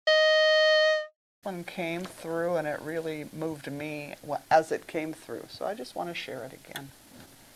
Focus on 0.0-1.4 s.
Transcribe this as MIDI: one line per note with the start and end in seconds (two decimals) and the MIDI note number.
0.07 1.02 75